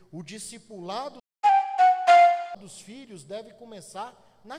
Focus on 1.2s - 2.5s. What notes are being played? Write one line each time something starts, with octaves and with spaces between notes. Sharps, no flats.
G#5
G5
F#5
F5